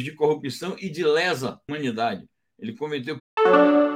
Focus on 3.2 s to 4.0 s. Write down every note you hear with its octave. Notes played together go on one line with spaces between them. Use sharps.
A4
F#3
D4